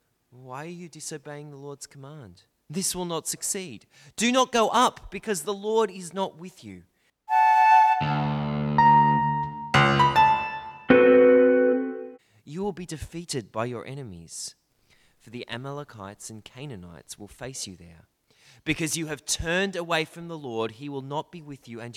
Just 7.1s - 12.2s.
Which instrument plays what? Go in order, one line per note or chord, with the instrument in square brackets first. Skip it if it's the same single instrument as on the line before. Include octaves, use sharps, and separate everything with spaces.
[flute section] F#5 A5
[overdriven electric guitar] D2
[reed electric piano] A#5
[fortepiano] C#2
B5
A5
[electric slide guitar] C4 F#4 A4 B4